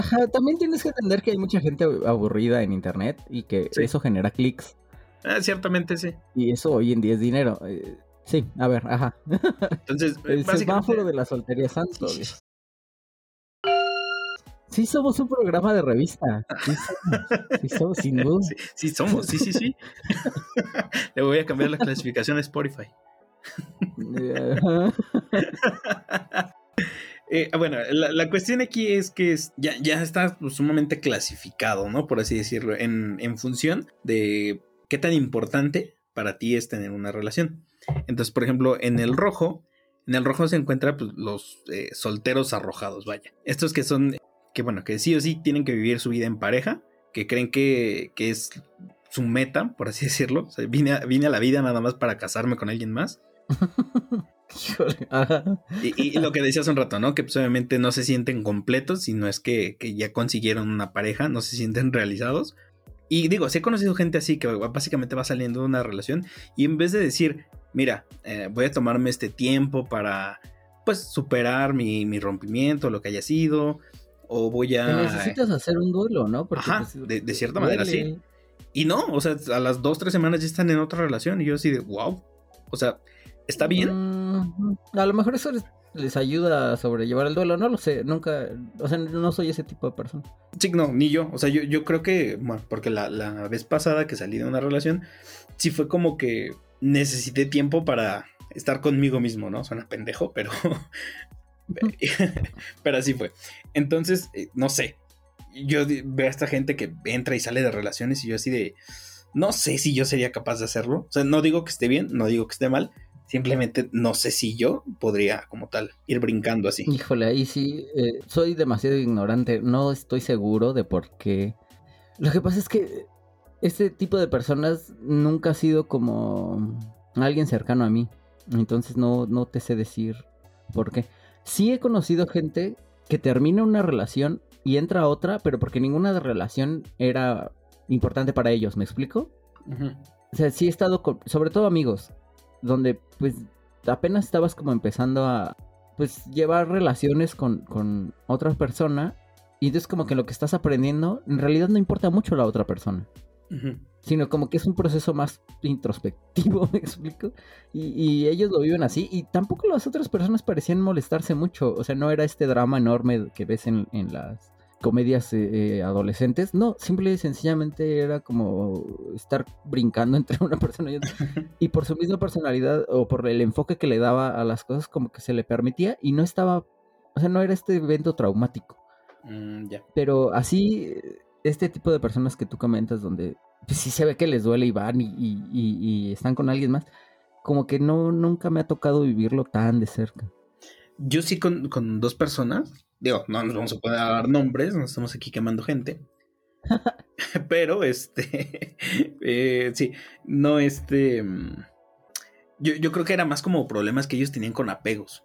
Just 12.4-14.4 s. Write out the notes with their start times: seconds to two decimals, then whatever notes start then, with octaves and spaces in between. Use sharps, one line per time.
13.64 G4 F5 F6